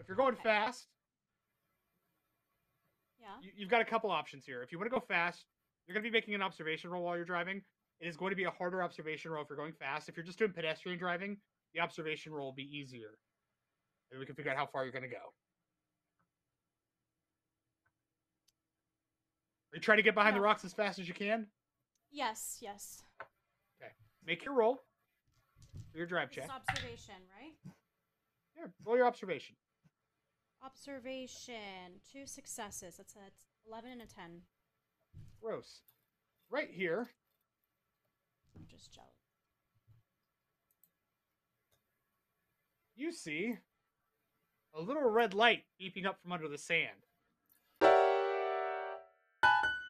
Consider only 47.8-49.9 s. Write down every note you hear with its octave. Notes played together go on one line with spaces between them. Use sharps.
G4 A#4 C#5 D5 E5 F#5
G#5 A5 B5 F#6
F#6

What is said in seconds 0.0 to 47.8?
If you're going okay. fast, Yeah. you, you've got a couple options here. If you want to go fast, you're going to be making an observation roll while you're driving. It is going to be a harder observation roll if you're going fast. If you're just doing pedestrian driving, the observation roll will be easier. And we can figure out how far you're going to go. You trying to get behind the rocks as fast as you can? Yes. Yes. Okay. Make your roll for your drive This is check. observation, right? Yeah, roll your observation. Observation. Two successes. That's a that's eleven and a ten. Gross. Right here, I'm just jealous. you see a little red light beeping up from under the sand.